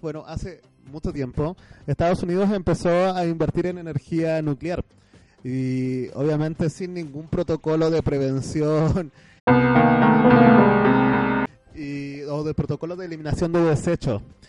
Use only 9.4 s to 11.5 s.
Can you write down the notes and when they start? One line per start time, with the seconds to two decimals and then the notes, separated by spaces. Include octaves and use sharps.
9.47 C2 B3
9.75 D#3 A#3
10.02 D#3 A3
10.25 B3
10.30 C2
10.36 A#3
10.46 A3
10.57 G3 G#3
10.85 C3
11.13 C2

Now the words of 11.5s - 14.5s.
y, o de protocolo de eliminación de desechos.